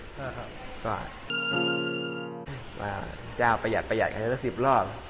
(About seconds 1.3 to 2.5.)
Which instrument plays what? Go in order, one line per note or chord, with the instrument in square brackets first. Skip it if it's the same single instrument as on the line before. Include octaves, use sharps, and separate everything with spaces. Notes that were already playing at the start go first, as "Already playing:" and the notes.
Already playing: [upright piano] C#3 F3 A#3 F4 [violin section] F6
[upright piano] C#3 F3 A#3 F4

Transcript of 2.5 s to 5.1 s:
ว่าเจ้าประหยัดประหยัดก็จะสิบรอบ